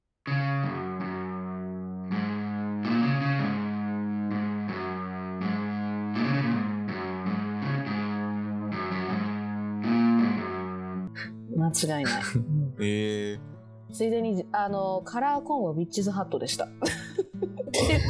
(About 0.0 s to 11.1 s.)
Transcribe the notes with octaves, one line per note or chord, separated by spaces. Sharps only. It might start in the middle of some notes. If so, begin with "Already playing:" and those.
C#3
F#2
F#2
G#2
A#2
C#3
C#3
G#2
G#2
F#2
G#2
A#2
C#3
C#3
A#2
G#2
F#2
G#2
C#3
G#2
F#2
F#2
G#2
A#2
G#2
F#2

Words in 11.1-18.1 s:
間違いない。え えー。ついでに、あの、カラーコーンは witch's hat でした。